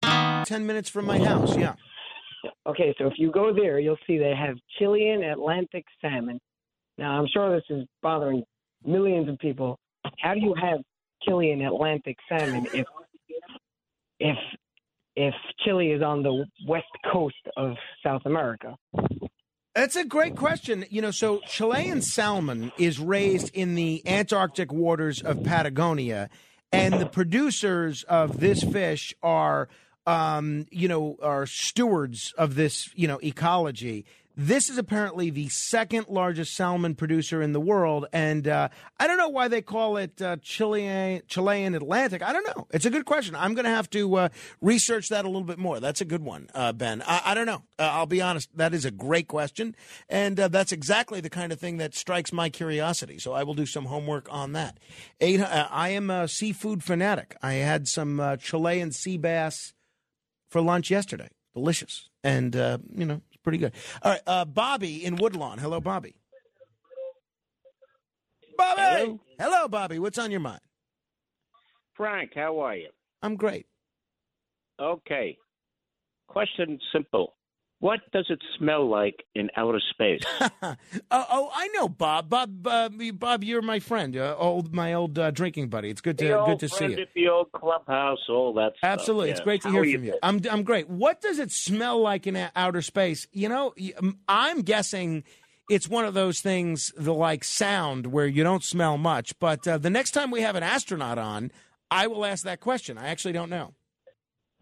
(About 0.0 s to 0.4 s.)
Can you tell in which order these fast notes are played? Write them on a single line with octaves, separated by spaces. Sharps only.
A#3 D#3 B3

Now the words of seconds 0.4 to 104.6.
ten minutes from my house. Yeah. Okay, so if you go there, you'll see they have Chilean Atlantic salmon. Now, I'm sure this is bothering millions of people. How do you have Chilean Atlantic salmon if if if Chile is on the west coast of South America? That's a great question. You know, so Chilean salmon is raised in the Antarctic waters of Patagonia, and the producers of this fish are, um, you know, are stewards of this, you know, ecology. This is apparently the second largest salmon producer in the world, and uh, I don't know why they call it uh, Chilean Chilean Atlantic. I don't know. It's a good question. I'm going to have to uh, research that a little bit more. That's a good one, uh, Ben. I, I don't know. Uh, I'll be honest. That is a great question, and uh, that's exactly the kind of thing that strikes my curiosity. So I will do some homework on that. Eight, I am a seafood fanatic. I had some Chilean sea bass for lunch yesterday. Delicious, and you know pretty good. All right, uh, Bobby in Woodlawn. Hello, Bobby. Bobby. Hello. Bobby. What's on your mind? Frank, how are you? I'm great. Okay. Question simple. What does it smell like in outer space? oh, oh, I know, Bob. Bob, uh, Bob, you're my friend, uh, old my old uh, drinking buddy. It's good to good to see you. the old clubhouse, all that stuff. Absolutely, it's great to How hear from you. I'm I'm great. What does it smell like in outer space? You know, I'm guessing it's one of those things, the like sound where you don't smell much. But uh, the next time we have an astronaut on, I will ask that question. I actually don't know.